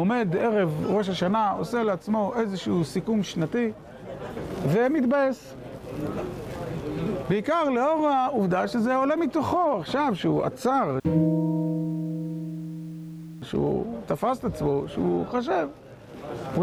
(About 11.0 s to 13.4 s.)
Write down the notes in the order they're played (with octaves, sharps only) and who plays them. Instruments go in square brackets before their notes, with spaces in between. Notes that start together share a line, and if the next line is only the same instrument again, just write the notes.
[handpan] E3 D#4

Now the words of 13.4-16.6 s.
שהוא תפס את עצמו, שהוא חושב. הוא